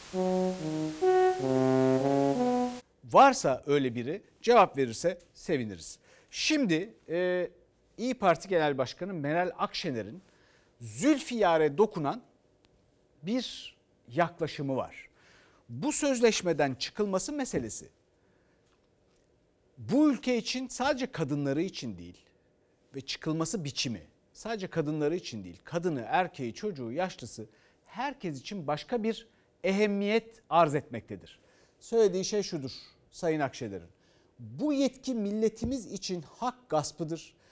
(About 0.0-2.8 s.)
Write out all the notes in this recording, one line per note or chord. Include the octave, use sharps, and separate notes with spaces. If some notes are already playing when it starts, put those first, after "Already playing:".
F#3
D#3
F#4
C3
C#3
B3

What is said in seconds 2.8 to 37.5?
Varsa öyle biri cevap verirse seviniriz. Şimdi e, İyi Parti Genel Başkanı Meral Akşener'in Zülfiyar'e dokunan bir yaklaşımı var. Bu sözleşmeden çıkılması meselesi bu ülke için sadece kadınları için değil ve çıkılması biçimi sadece kadınları için değil, kadını, erkeği, çocuğu, yaşlısı herkes için başka bir ehemmiyet arz etmektedir. Söylediği şey şudur Sayın Akşener'in. Bu yetki milletimiz için hak gaspıdır.